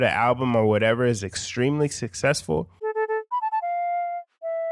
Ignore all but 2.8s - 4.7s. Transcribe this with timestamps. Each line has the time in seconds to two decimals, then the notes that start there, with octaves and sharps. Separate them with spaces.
2.82 A4
2.95 A4
3.08 A4
3.31 B5
3.42 A5
3.52 A5
3.62 F5
4.42 E5